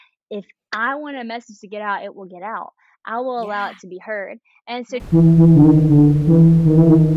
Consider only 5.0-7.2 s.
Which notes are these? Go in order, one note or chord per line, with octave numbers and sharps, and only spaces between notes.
E3
E3
D3
D#3
D3
E3
D#3
E3
D#3